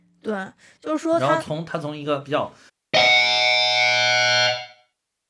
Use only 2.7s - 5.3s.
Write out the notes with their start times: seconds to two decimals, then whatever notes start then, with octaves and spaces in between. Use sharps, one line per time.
2.94 D#5 F#5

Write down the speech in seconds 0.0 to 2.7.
对，就是说然后从他从一个比较